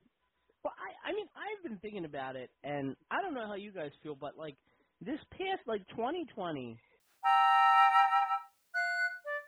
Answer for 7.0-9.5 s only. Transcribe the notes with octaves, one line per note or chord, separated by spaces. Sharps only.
G5 A#5 E6
F5 F#6
D5